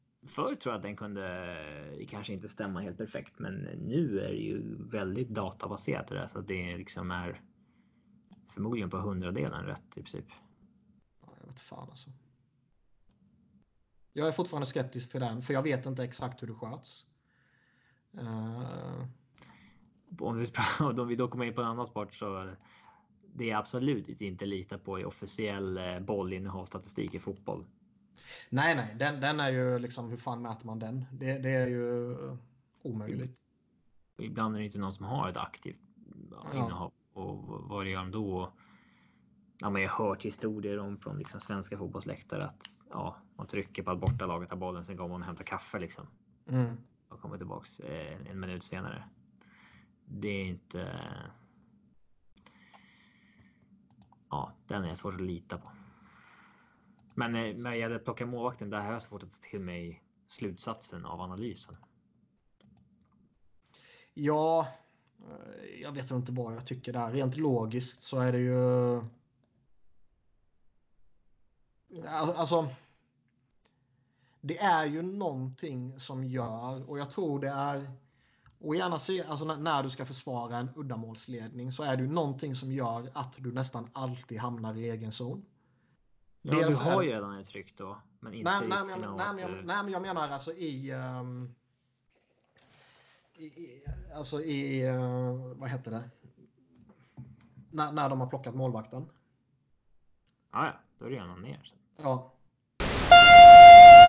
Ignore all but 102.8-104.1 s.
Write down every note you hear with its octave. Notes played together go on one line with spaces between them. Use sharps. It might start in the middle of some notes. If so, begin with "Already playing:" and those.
F5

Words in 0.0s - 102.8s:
Förr tror jag att den kunde kanske inte stämma helt perfekt, men nu är det ju väldigt databaserat det där så att det liksom är förmodligen på hundradelen rätt i princip. Jag vet fan alltså. Jag är fortfarande skeptisk till den, för jag vet inte exakt hur det sköts. Uh... Om, vi, om vi då kommer in på en annan sport så det är absolut inte lita på i officiell eh, bollinnehavsstatistik i fotboll. Nej, nej, den, den är ju liksom, hur fan mäter man den? Det, det är ju omöjligt. Ibland är det inte någon som har ett aktivt ja. innehav. Och vad gör de då? Ja, men jag har hört historier om från liksom svenska fotbollsläktare att ja, man trycker på att bortalaget har bollen, sen går man och hämtar kaffe liksom. Mm. Och kommer tillbaks eh, en minut senare. Det är inte. Ja, den är svårt att lita på. Men eh, när jag plockar målvakten, där har jag svårt att ta till mig slutsatsen av analysen. Ja, eh, jag vet inte vad jag tycker där. Rent logiskt så är det ju... Eh, alltså... Det är ju någonting som gör, och jag tror det är... Och gärna se, alltså när du ska försvara en uddamålsledning så är det ju någonting som gör att du nästan alltid hamnar i egen zon. Ja, du har ju redan ett tryck då. Men inte nej, nej, nej, nej, nej, jag, nej, men jag menar alltså i... Um, i alltså i... Uh, vad heter det? När, när de har plockat målvakten. Ah, ja, då är det redan ner. Ja.